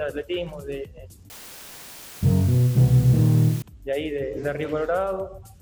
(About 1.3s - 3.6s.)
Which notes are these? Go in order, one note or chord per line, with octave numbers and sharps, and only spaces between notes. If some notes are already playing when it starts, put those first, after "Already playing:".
F#2 C#3 A#3
B2
C2 B2 E3 B3
A#2 D#3 G3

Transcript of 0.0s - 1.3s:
de atletismo de,